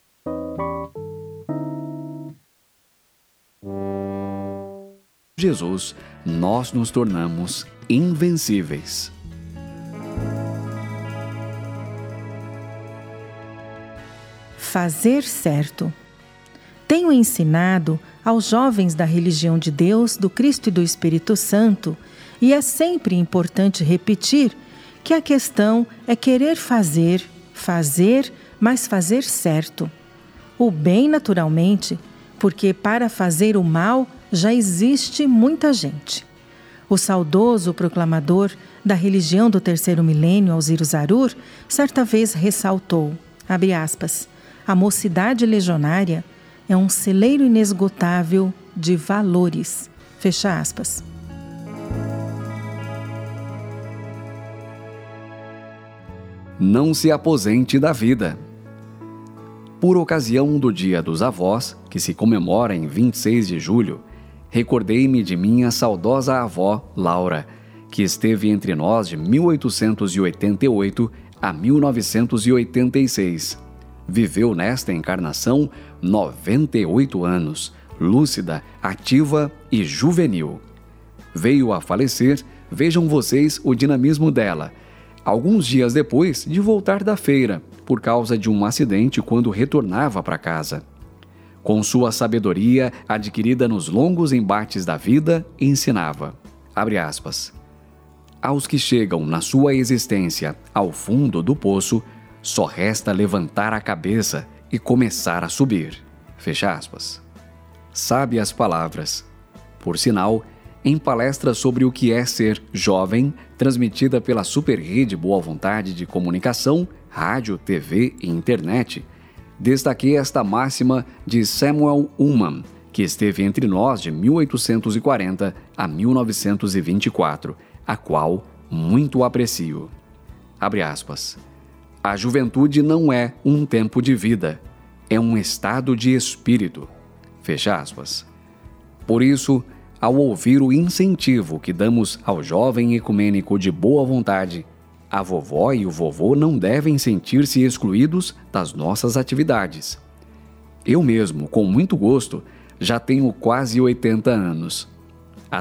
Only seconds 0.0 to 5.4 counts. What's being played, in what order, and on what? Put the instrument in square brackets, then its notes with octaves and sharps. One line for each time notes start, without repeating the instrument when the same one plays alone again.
[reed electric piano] E2 C4 D#4 B4 C#5 D#5
E2 C#4 G4 D5 B5 C#6
G2 D#3 A4
D3 C4 D#4 E4 E5 A#5
[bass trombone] G2 [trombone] G3